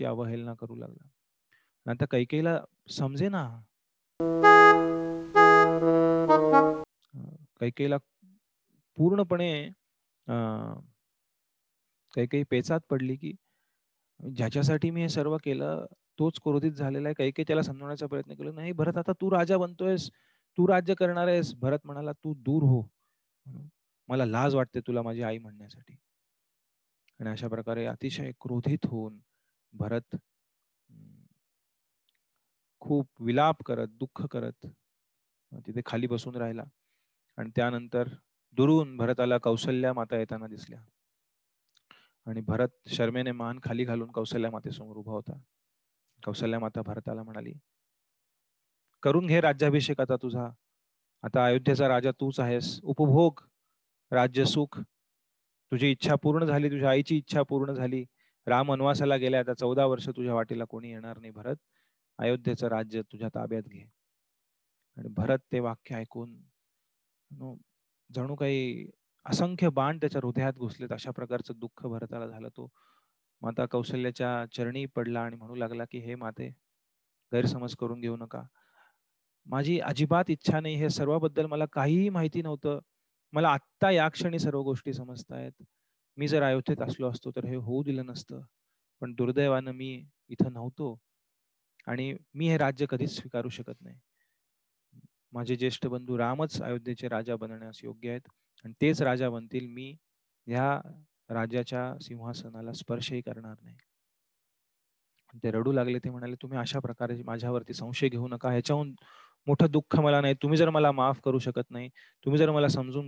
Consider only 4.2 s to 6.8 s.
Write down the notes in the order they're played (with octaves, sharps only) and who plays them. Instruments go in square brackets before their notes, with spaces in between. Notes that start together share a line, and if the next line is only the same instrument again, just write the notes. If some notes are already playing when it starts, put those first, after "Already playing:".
Already playing: [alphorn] E3
[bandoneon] G#4
[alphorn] E3 [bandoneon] G#4
[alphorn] E3
[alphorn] D#3 [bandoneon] D#4
[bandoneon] C#4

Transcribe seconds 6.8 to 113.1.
कैकेयीला पूर्णपणे कैकेयी पेचात पडली की ज्याच्यासाठी मी हे सर्व केलं तोच क्रोधित झालेला आहे. कैके त्याला समजवण्याचा प्रयत्न केला. नाही भरत आता तू राजा बनतोयस. तू राज्य करणार आहेस. भरत म्हणाला तू दूर हो. मला लाज वाटते तुला माझी आई म्हणण्यासाठी. आणि अशा प्रकारे अतिशय क्रोधित होऊन भरत खूप विलाप करत दुःख करत तिथे खाली बसून राहिला. आणि त्यानंतर दुरून भरताला कौशल्या माता येताना दिसल्या. आणि भरत शर्मेने मान खाली घालून कौशल्या मातेसमोर उभा होता. कौशल्या माता भरताला म्हणाली करून घे राज्याभिषेक आता तुझा. आता अयोध्येचा राजा तूच आहेस. उपभोग राज्य सुख. तुझी इच्छा पूर्ण झाली तुझ्या आईची इच्छा पूर्ण झाली. राम वनवासाला गेल्या आता चौदा वर्ष तुझ्या वाटेला कोणी येणार नाही भरत. अयोध्येचं राज्य तुझ्या ताब्यात घे. आणि भरत ते वाक्य ऐकून जणू काही असंख्य बाण त्याच्या हृदयात घुसलेत अशा प्रकारचं दुःख भरताला झालं तो. माता कौशल्याच्या चरणी पडला आणि म्हणू लागला की हे माते गैरसमज करून घेऊ नका. माझी अजिबात इच्छा नाही हे सर्वाबद्दल मला काहीही माहिती नव्हतं. मला आत्ता या क्षणी सर्व गोष्टी समजतायत. मी जर अयोध्येत असलो असतो तर हे होऊ दिलं नसतं. पण दुर्दैवानं मी इथं नव्हतो. आणि मी हे राज्य कधीच स्वीकारू शकत नाही. माझे ज्येष्ठ बंधू रामच अयोध्येचे राजा बनण्यास योग्य आहेत आणि तेच राजा बनतील मी ह्या राजाच्या सिंहासनाला स्पर्शही करणार नाही. ते रडू लागले ते म्हणाले तुम्ही अशा प्रकारे माझ्यावरती संशय घेऊ नका. ह्याच्याहून मोठं दुःख मला नाही. तुम्ही जर मला माफ करू शकत नाही तुम्ही जर मला समजून